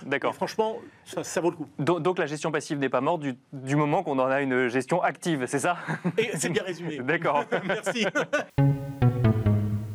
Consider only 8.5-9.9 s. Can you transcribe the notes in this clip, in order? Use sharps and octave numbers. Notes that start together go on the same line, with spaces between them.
C#3
B2
A2
G#2